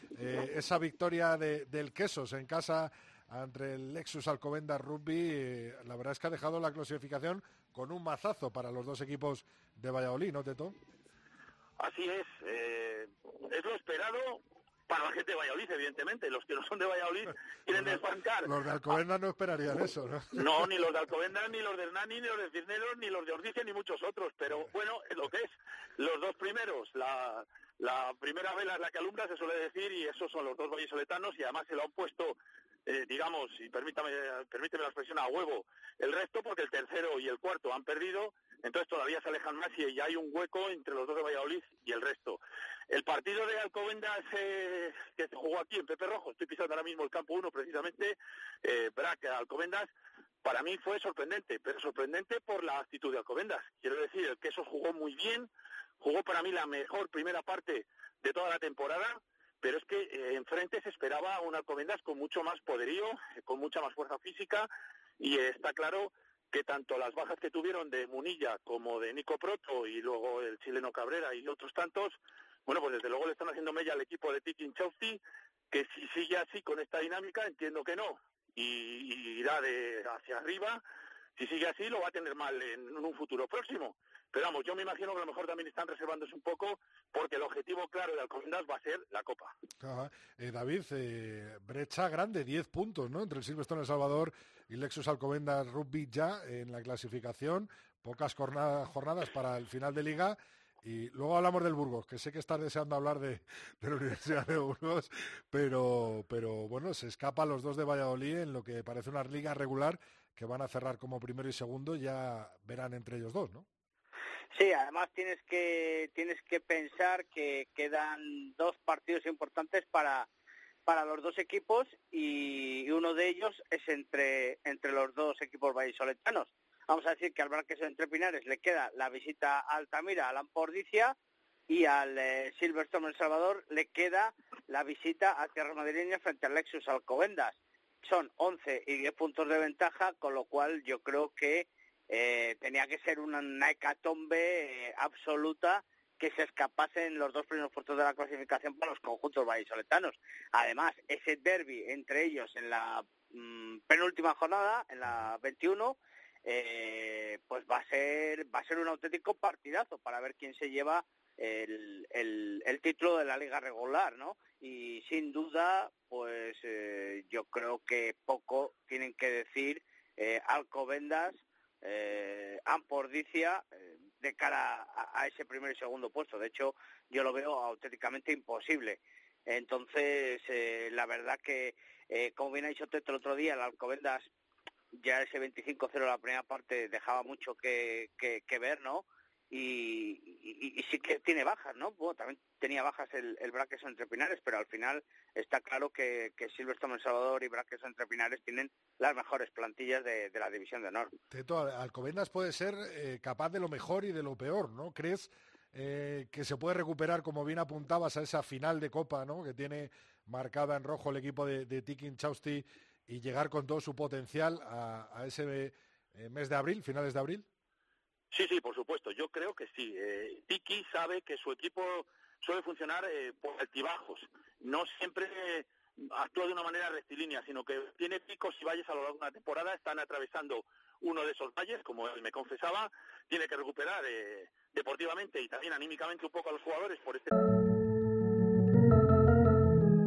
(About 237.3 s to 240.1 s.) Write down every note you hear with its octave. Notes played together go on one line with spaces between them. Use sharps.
F#3 A3 A4
A2
A2
A2
A2
F#3
F#3
A2
A4
C3 A#3 A#4
F2 A3 A4
C3 A3 A4
F2 A#3 A#4
C3 A3 A4
E3
G#3 G#4